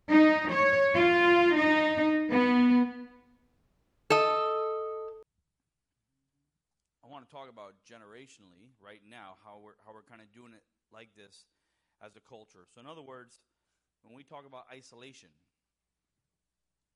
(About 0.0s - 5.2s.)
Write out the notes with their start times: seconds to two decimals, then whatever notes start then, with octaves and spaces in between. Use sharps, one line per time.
0.11 D#4
0.52 C#5
0.94 F4
1.55 D#4
2.30 B3
4.10 A4 D#5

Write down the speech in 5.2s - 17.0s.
I want to talk about generationally right now how we're how we're kind of doing it like this as a culture. So in other words, when we talk about isolation,